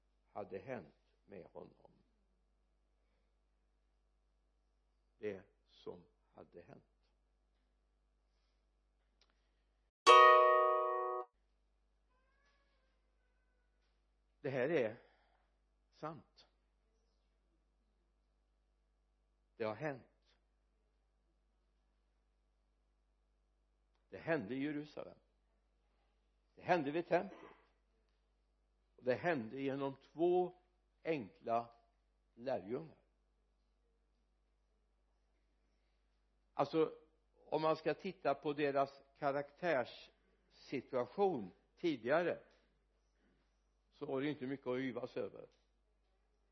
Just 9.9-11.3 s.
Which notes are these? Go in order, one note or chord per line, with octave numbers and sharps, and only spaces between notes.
F#4 A#4 B4 D#5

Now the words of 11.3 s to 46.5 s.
Det här är sant. Det har hänt. Det hände i Jerusalem. Det hände vid templet och det hände genom två enkla lärjungar. Alltså om man ska titta på deras karaktärssituation tidigare så var det inte mycket att yvas över.